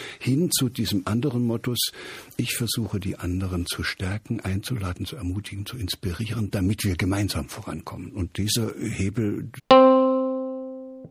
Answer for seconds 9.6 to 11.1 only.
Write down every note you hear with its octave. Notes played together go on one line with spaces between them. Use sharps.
C4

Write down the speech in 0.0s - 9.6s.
hin zu diesem anderen Modus, ich versuche versuche, die anderen zu stärken, einzuladen, zu ermutigen, zu inspirieren, damit wir gemeinsam vorankommen. Und dieser Hebel,